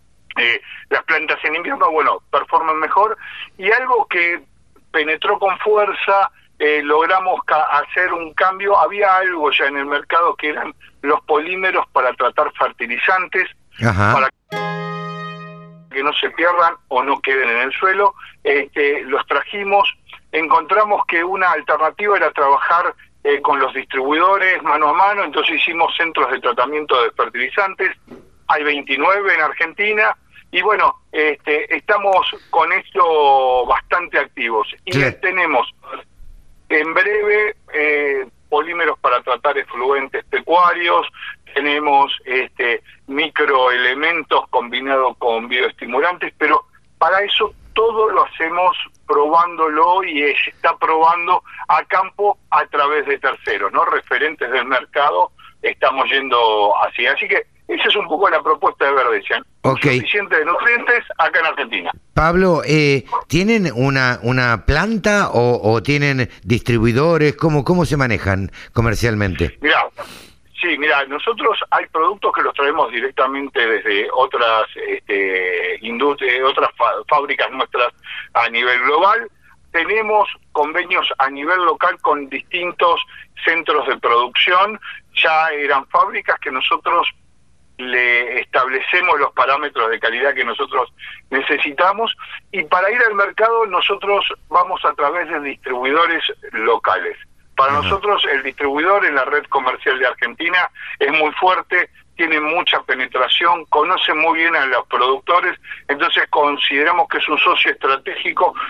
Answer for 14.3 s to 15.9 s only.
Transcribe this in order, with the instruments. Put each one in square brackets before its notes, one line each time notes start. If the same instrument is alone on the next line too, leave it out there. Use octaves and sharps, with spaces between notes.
[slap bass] E3 [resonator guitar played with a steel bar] G#4 C5 [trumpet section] D#5